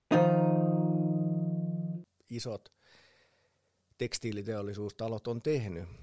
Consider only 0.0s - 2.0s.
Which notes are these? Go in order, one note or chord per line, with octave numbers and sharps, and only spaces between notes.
D#3 F3 D#4